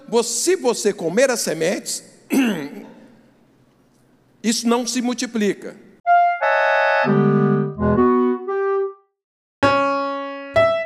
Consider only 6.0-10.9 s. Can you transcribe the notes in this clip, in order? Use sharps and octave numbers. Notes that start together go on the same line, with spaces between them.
F5
C#5 D#5 E5 F#5 G#5 A5
D3 G3 G#3 B3 G4
E2 B2 E3 G#3
B3 F#4
G4
C#4
E5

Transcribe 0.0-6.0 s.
se você comer as sementes, isso não se multiplica.